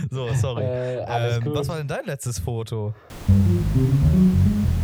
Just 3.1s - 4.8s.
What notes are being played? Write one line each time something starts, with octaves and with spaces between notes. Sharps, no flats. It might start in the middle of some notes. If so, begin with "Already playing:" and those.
G2
F3
G#1
C3
C#3
D#2
F#3
F#1
G#3
E1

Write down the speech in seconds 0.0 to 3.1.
So, sorry. Äh, alles ähm, gut. was war denn dein letztes Foto,